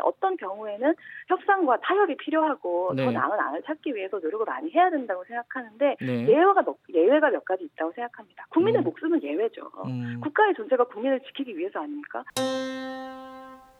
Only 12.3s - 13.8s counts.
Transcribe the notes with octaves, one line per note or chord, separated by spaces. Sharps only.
C4